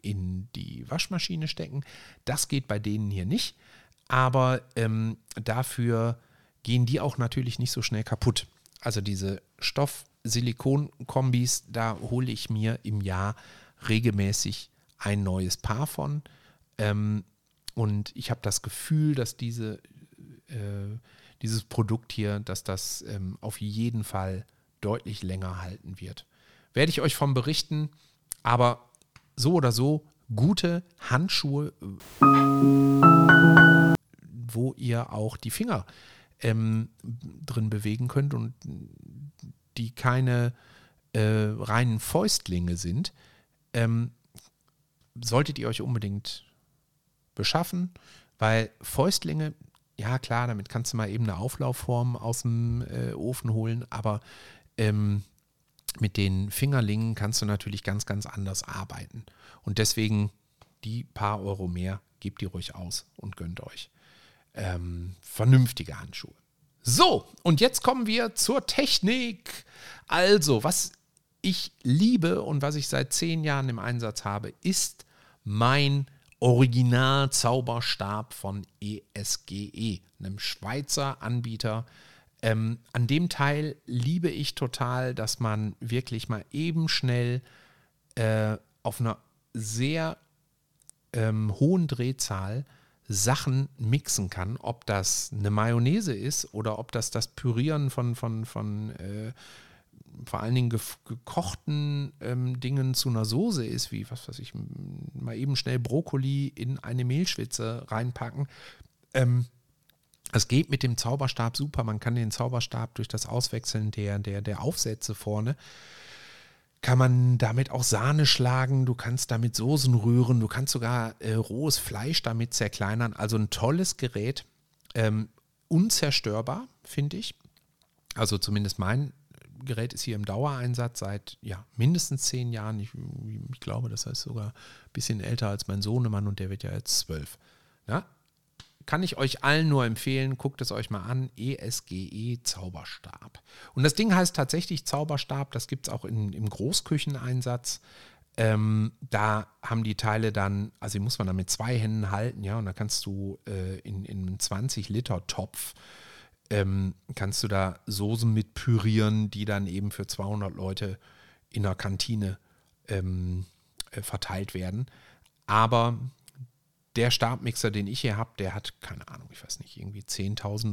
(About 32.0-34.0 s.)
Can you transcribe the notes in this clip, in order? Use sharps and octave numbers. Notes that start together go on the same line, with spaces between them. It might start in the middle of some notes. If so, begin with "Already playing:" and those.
C#3 D#6
C#3
E3 E6
F#6
E3
F#6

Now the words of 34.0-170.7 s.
wo ihr auch die Finger ähm, drin bewegen könnt und die keine äh, reinen Fäustlinge sind, ähm, solltet ihr euch unbedingt beschaffen, weil Fäustlinge, ja klar, damit kannst du mal eben eine Auflaufform aus dem äh, Ofen holen, aber ähm, mit den Fingerlingen kannst du natürlich ganz, ganz anders arbeiten. Und deswegen die paar Euro mehr, gebt die ruhig aus und gönnt euch ähm, vernünftige Handschuhe. So, und jetzt kommen wir zur Technik. Also, was ich liebe und was ich seit zehn Jahren im Einsatz habe, ist mein Original-Zauberstab von ESGE, e, einem Schweizer Anbieter. Ähm, an dem Teil liebe ich total, dass man wirklich mal eben schnell äh, auf einer sehr ähm, hohen Drehzahl Sachen mixen kann, ob das eine Mayonnaise ist oder ob das das Pürieren von, von, von äh, vor allen Dingen gekochten ähm, Dingen zu einer Soße ist, wie was weiß ich, mal eben schnell Brokkoli in eine Mehlschwitze reinpacken. Ähm, es geht mit dem Zauberstab super. Man kann den Zauberstab durch das Auswechseln der, der, der Aufsätze vorne kann man damit auch Sahne schlagen, du kannst damit Soßen rühren, du kannst sogar äh, rohes Fleisch damit zerkleinern. Also ein tolles Gerät, ähm, unzerstörbar, finde ich. Also zumindest mein Gerät ist hier im Dauereinsatz seit ja, mindestens zehn Jahren. Ich, ich glaube, das heißt sogar ein bisschen älter als mein Sohnemann und der wird ja jetzt zwölf. Ja, kann ich euch allen nur empfehlen, guckt es euch mal an, ESGE e Zauberstab. Und das Ding heißt tatsächlich Zauberstab, das gibt es auch in, im Großkücheneinsatz. Ähm, da haben die Teile dann, also die muss man dann mit zwei Händen halten, ja, und da kannst du äh, in, in einem 20-Liter-Topf, ähm, kannst du da Soßen mit pürieren, die dann eben für 200 Leute in der Kantine ähm, äh, verteilt werden. Aber der Stabmixer, den ich hier habe, der hat, keine Ahnung, ich weiß nicht, irgendwie 10.000